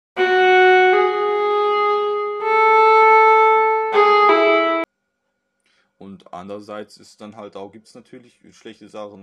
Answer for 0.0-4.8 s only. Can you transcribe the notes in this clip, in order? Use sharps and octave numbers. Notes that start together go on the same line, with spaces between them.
F#4
G#4
A4
G#4
E4